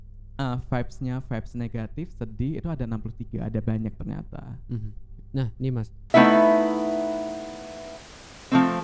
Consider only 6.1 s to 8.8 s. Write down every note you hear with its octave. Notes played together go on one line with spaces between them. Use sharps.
A3 B3 D#4 E4 E5
F3 A3 C4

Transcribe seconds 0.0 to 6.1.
uh, vibes-nya vibes negatif sedih itu ada 63 ada banyak ternyata. Mhm. Nah, nih Mas,